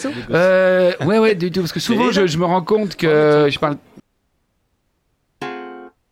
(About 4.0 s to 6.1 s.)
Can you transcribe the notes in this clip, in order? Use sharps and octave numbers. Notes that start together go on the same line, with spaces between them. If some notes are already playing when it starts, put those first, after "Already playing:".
A3 C4 F4 G#4 F#5